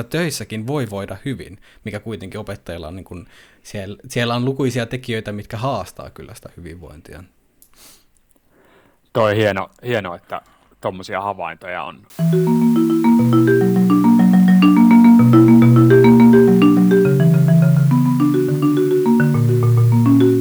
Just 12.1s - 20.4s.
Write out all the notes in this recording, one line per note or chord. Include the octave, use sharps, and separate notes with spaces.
E3
F#4
A#3
A#3
E4
E4
A#3
B2
E4
G4
F#3
F#3
D4
A#3
F#3
F#3
F#3
D4
A#3
A#3
A#3
B2
E4
A#3
B2
E4
G4
A#3
A#3
G4
F#3
D4
F#3
G4
C#3
E3
C#3
E3
C#3
C#3
B3
B3
D4
F#4
D3
D4
F#4
F#4
A#3
D3
A#2
F#4
A#2
A#2
A#3
C#4
F#4